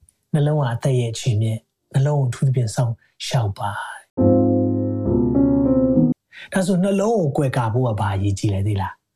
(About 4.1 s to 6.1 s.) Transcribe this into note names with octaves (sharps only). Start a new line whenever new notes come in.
G#2 F3 C4
C#2 B2
C#4
C4
D#3 B3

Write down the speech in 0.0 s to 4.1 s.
နှလုံးဟာအသက်ရဲ့အချိန်မြင့်နှလုံးကိုထူးသဖြင့်ဆောင်ရှောက်ပါ